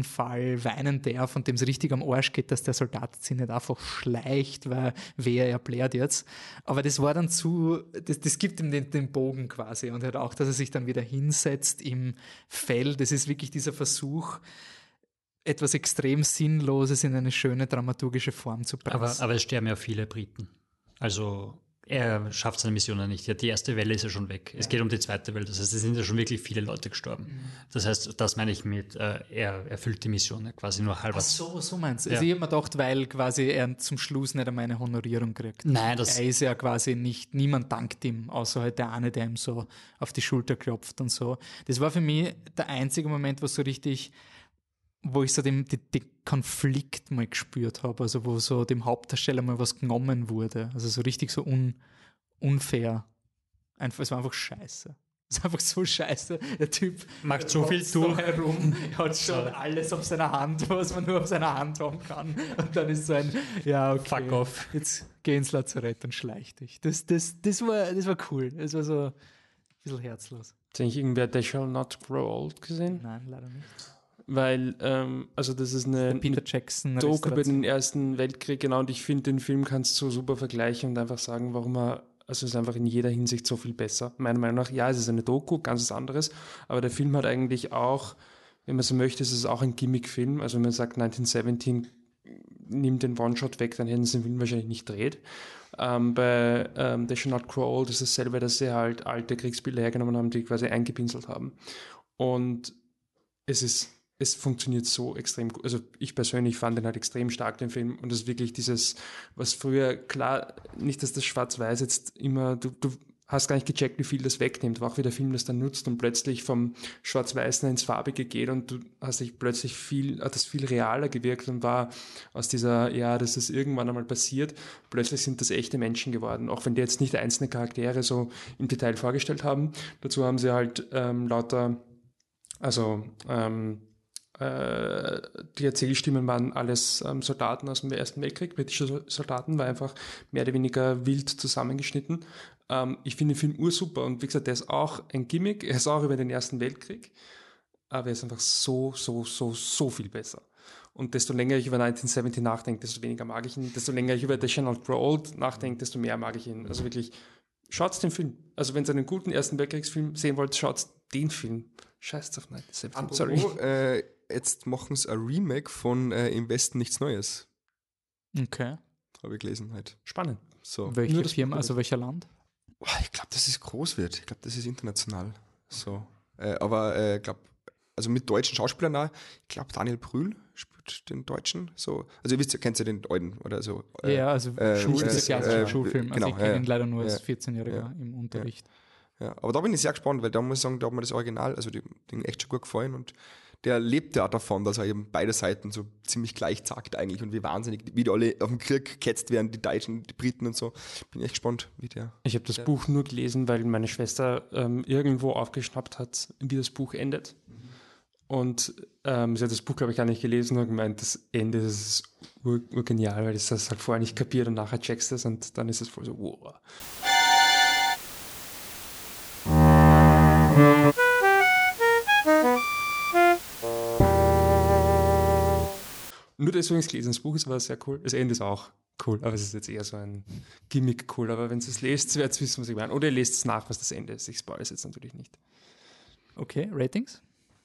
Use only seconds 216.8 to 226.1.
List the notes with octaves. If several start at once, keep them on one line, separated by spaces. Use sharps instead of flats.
F#5 G5 A#5 F#6 A6 C7
D#2
D3
B4
G4
F#5
A#4
G#5
D#4
B3
D6
F4
A#2
E2 A#2 G3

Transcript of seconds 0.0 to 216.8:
Fall weinen darf und dem es richtig am Arsch geht, dass der Soldat sich nicht einfach schleicht, weil wer er blärt jetzt. Aber das war dann zu, das, das gibt ihm den, den Bogen quasi und halt auch, dass er sich dann wieder hinsetzt im Fell. Das ist wirklich dieser Versuch, etwas extrem Sinnloses in eine schöne dramaturgische Form zu pressen. Aber, aber es sterben ja viele Briten. Also er schafft seine Mission ja nicht. Ja, die erste Welle ist ja schon weg. Es geht um die zweite Welle. Das heißt, es sind ja schon wirklich viele Leute gestorben. Das heißt, das meine ich mit, äh, er erfüllt die Mission ja quasi nur halber. Ach so, so meinst du. Ja. Also ich habe mir gedacht, weil quasi er zum Schluss nicht einmal eine Honorierung kriegt. Nein, das- Er ist ja quasi nicht, niemand dankt ihm, außer halt der eine, der ihm so auf die Schulter klopft und so. Das war für mich der einzige Moment, wo so richtig, wo ich so den, den, den Konflikt mal gespürt habe, also wo so dem Hauptdarsteller mal was genommen wurde. Also so richtig so un, unfair. Einfach, es war einfach scheiße. Es ist einfach so scheiße. Der Typ Macht so viel durch. herum, hat schon alles auf seiner Hand, was man nur auf seiner Hand haben kann. Und dann ist so ein, ja, okay. Fuck off. Jetzt geh ins Lazarett und schleich dich. Das, das, das, war, das war cool. Das war so ein bisschen herzlos. Hat eigentlich irgendwer They Shall Not Grow Old gesehen? Nein, leider nicht. Weil, ähm, also das ist eine, Peter Jackson. Doku über den Ersten Weltkrieg, genau, und ich finde, den Film kannst du so super vergleichen und einfach sagen, warum er, also es ist einfach in jeder Hinsicht so viel besser. Meiner Meinung nach, ja, es ist eine Doku, ganz was anderes, aber der Film hat eigentlich auch, wenn man so möchte, ist es auch ein Gimmick-Film. Also wenn man sagt 1917 nimmt den One-Shot weg, dann hätten sie den Film wahrscheinlich nicht dreht. Ähm, bei ähm, They Shall Not Grow Old ist es selber, dass sie halt alte Kriegsbilder hergenommen haben, die quasi eingepinselt haben. Und es ist, es funktioniert so extrem gut. Also ich persönlich fand den halt extrem stark, den Film. Und das ist wirklich dieses, was früher, klar, nicht, dass das Schwarz-Weiß jetzt immer, du, du hast gar nicht gecheckt, wie viel das wegnimmt, aber auch wie der Film das dann nutzt und plötzlich vom Schwarz-Weißen ins Farbige geht und du hast dich plötzlich viel, hat das viel realer gewirkt und war aus dieser, ja, das ist irgendwann einmal passiert, plötzlich sind das echte Menschen geworden, auch wenn die jetzt nicht einzelne Charaktere so im Detail vorgestellt haben. Dazu haben sie halt ähm, lauter also ähm, äh, die Erzählstimmen waren alles ähm, Soldaten aus dem Ersten Weltkrieg, britische So- Soldaten, war einfach mehr oder weniger wild zusammengeschnitten. Ähm, ich finde den Film ursuper und wie gesagt, der ist auch ein Gimmick, er ist auch über den Ersten Weltkrieg, aber er ist einfach so, so, so, so viel besser. Und desto länger ich über 1970 nachdenke, desto weniger mag ich ihn. Desto länger ich über The Channel Grow Old nachdenke, desto mehr mag ich ihn. Also wirklich, schaut den Film. Also wenn ihr einen guten Ersten Weltkriegsfilm sehen wollt, schaut den Film. Scheiß auf 1970. Sorry. Apropos, äh, jetzt machen sie ein Remake von äh, Im Westen nichts Neues. Okay. Habe ich gelesen halt. Spannend. So. Welche Nur das Firma, also welcher Land? Ich glaube, dass es groß wird. Ich glaube, das ist international. So. Äh, aber äh, glaube, also mit deutschen Schauspielern auch. Ich glaube, Daniel Brühl spielt den Deutschen. So. Also ihr wisst, ihr kennt ja den alten oder so. Äh, ja, also äh, Schul, äh, äh, Schulfilm. Also genau, ich kenne ihn leider nur als ja. 14-Jähriger Ja. im Unterricht. Ja, aber da bin ich sehr gespannt, weil da muss ich sagen, da hat mir das Original, also die, den echt schon gut gefallen und der lebt ja davon, dass er eben beide Seiten so ziemlich gleich sagt eigentlich und wie wahnsinnig, wie die alle auf dem Krieg gehetzt werden, die Deutschen, die Briten und so. Bin echt gespannt, wie der. Ich habe das Buch nur gelesen, weil meine Schwester ähm, irgendwo aufgeschnappt hat, wie das Buch endet. Und ähm, sie hat das Buch, glaube ich, gar nicht gelesen und gemeint, das Ende das ist ur, urgenial, weil das das halt vorher nicht kapiert und nachher checkst du es und dann ist es voll so, wow.